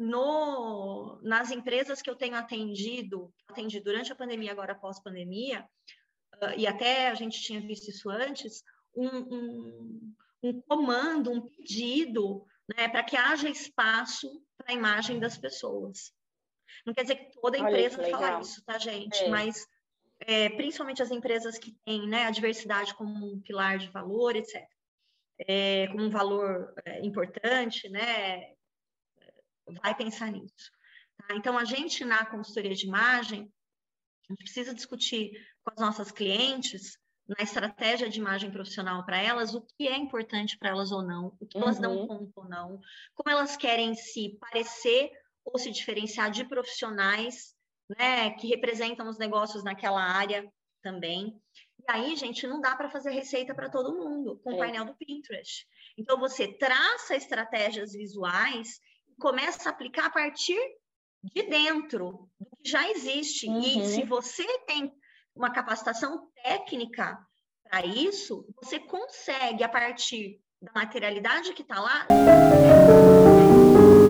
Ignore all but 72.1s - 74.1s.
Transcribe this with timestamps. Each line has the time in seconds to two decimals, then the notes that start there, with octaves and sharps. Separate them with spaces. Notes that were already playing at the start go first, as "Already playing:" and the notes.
Already playing: G#3 C#4 F5 G5
72.27 D#3 E5
72.51 C#3 D5
72.69 D#5
72.76 F#3
72.88 A4
73.01 F#3
73.06 A4
73.25 D#3 G4
73.50 B3 G4
73.75 G2 G#4